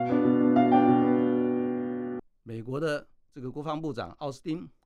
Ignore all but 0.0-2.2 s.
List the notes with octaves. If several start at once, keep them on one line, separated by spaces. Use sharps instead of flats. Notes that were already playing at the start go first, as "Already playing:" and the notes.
Already playing: B2 F5
B3 D4
B2
B3 D4
B2 F5
B3 D4 G5
B2
B3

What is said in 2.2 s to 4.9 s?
美国的这个国防部长奥斯汀